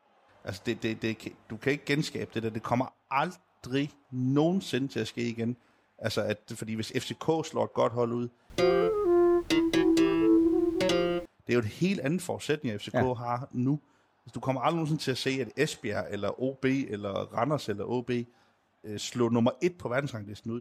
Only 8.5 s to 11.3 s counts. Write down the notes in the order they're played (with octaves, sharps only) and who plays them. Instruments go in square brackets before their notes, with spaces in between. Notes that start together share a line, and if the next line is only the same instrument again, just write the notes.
[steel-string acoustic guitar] F3 [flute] F#4
[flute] G4
A4
G#4
F4
[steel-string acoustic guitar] D#3 [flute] E4
[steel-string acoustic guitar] E3 [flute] F#4
[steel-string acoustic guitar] E3 [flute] G4
[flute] A4
F4
F#4
F4
F#4
[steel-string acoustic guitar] F#3
[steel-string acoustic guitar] F3 [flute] G4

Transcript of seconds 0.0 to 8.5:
Altså, det, det, det, du kan ikke genskabe det der. Det kommer aldrig nogensinde til at ske igen. Altså, at, fordi hvis FCK slår et godt hold ud,